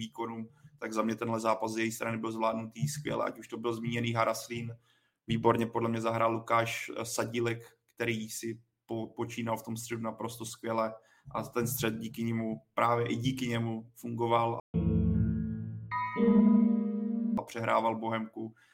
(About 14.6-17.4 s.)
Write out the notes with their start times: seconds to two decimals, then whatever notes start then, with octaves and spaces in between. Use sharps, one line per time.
14.74 D2 G2 E3 F3 A3
15.14 A2
15.91 B5 D#6 A#6 C7 C#7
16.16 G3 G#3 A#3